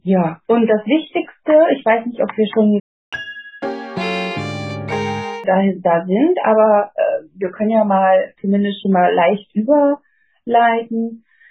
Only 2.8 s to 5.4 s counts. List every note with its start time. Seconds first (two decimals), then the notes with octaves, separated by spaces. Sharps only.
3.13 G#6 F7
3.62 A#3 C#4 G4
3.97 F#3 F4 A4
4.36 D2 G#2 D3 D5
4.89 G#3 A#4 G5 C#7